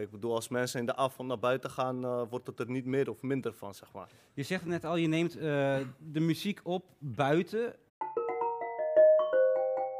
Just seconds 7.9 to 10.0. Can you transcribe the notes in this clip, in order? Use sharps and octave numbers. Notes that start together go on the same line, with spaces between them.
A5
A#4
F#5
A#5
F5
D#5
D#5
C#6
C5
G5
G5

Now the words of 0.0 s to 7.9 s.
Ik bedoel, als mensen in de avond naar buiten gaan, uh, wordt het er niet meer of minder van, zeg maar. Je zegt net al, je neemt eh, de muziek op buiten.